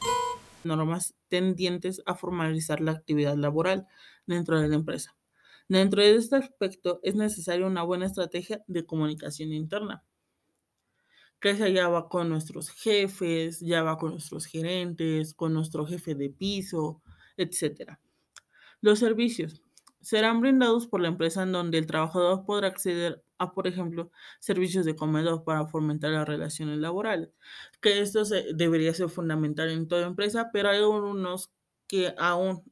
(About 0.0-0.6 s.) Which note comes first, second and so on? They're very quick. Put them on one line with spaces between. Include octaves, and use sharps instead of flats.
C6 A#4 B4